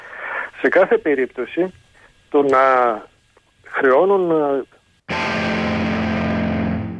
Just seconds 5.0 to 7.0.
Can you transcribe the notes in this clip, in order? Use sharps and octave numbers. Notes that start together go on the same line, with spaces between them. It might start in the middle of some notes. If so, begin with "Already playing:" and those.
F2 A2 G4 C5 A5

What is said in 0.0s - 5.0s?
Σε κάθε περίπτωση, το να χρεώνουν ε,